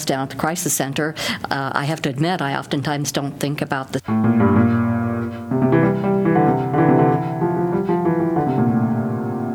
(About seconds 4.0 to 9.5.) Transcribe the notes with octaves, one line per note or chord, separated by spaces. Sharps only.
A2
A#2
G2
A#2
C3
C3
E3
G3
G3
E3
D3
C3
D3
E3
C3
D3
E3
F3
F3
G3
F3
E3
E3
D3
C3
A#2
A2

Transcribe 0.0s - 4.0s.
down at the crisis center, uh, I have to admit, I oftentimes don't think about the